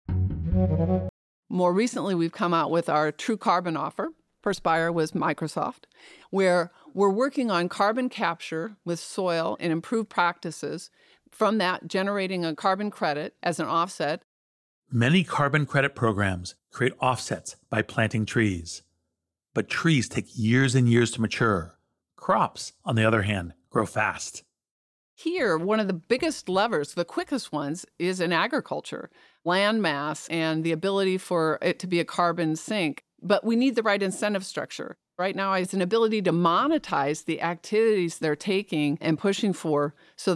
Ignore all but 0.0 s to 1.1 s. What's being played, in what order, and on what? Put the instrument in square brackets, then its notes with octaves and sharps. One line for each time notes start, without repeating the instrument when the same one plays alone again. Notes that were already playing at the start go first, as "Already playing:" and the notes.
[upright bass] F#2
E2
[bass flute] E3
[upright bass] F#2 [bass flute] F#3
[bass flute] D#3
E3
F#3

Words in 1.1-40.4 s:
More recently, we've come out with our TruCarbon offer. Perspire was Microsoft, where we're working on carbon capture with soil and improved practices. From that, generating a carbon credit as an offset. Many carbon credit programs create offsets by planting trees. But trees take years and years to mature. Crops, on the other hand, grow fast. Here, one of the biggest levers, the quickest ones, is in agriculture land mass and the ability for it to be a carbon sink. But we need the right incentive structure. Right now, it's an ability to monetize the activities they're taking and pushing for so